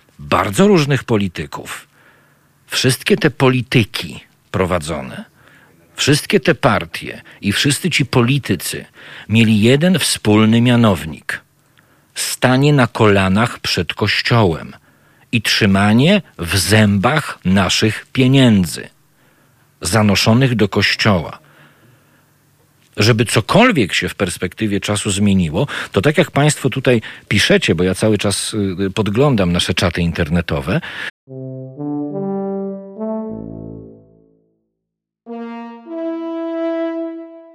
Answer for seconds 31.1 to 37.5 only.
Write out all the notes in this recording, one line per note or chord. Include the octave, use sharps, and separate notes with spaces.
C3
D3
G3
A3
A1
A#3
E4